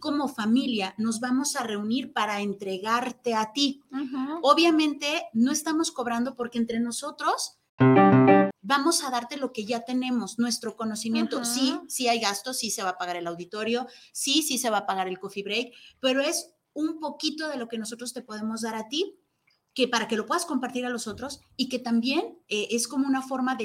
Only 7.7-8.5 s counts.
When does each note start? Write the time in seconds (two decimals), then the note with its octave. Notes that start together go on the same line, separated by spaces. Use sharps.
7.80 C3
7.96 G3 D4 G4
8.12 C3
8.28 G3 D4 G4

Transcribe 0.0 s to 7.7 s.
como familia nos vamos a reunir para entregarte a ti. Obviamente no estamos cobrando porque entre nosotros